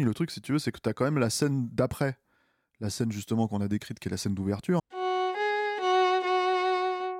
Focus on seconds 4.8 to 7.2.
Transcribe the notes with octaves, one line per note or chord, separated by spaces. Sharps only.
F#4
G#4
F#4
F#4